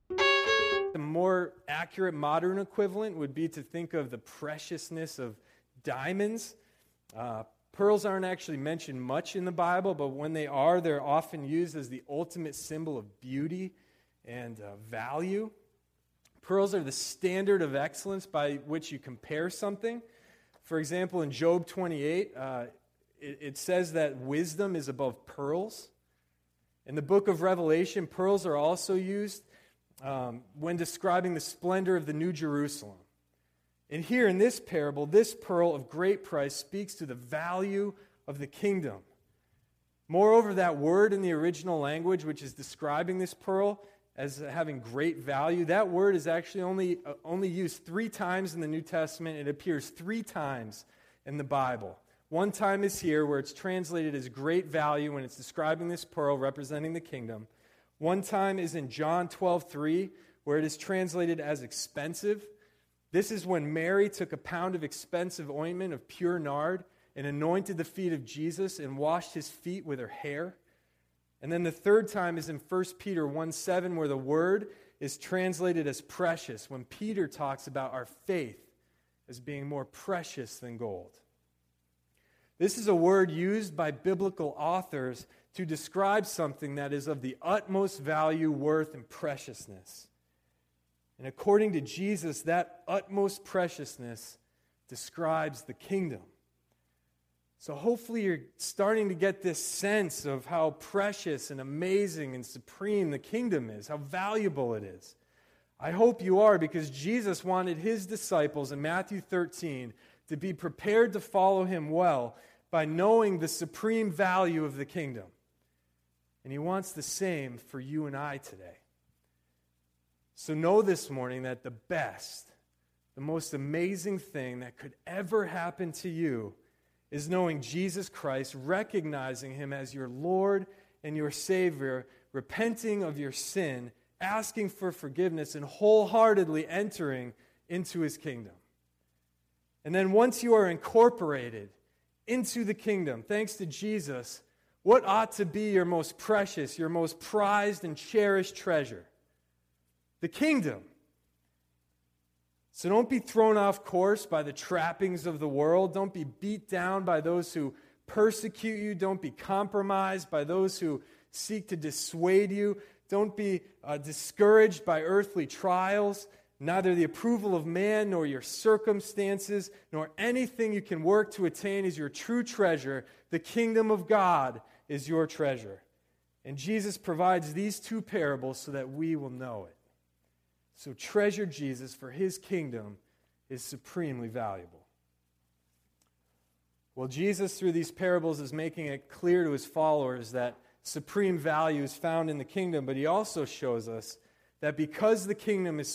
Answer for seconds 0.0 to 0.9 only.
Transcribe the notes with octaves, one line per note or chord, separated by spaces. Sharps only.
F#4
G4 C#5
A4 C#5
G#4
G4